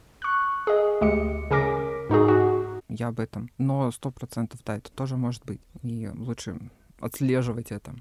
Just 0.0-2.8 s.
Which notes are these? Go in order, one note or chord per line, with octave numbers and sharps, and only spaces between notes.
C#6 F#6
G#4 D#5
D2 G#3 G4 D#5 C#7
C#3 C#4 A#4 D6 A#6 B6
G#2 D#4 F#4 G#4
F#4 F#5